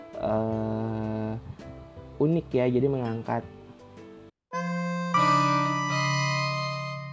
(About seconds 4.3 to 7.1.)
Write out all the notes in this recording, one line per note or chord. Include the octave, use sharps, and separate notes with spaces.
F3 C5
C#3 D4 D#4 B5 D6
C#3 D#5 C6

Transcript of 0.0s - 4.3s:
uh, unik ya. Jadi mengangkat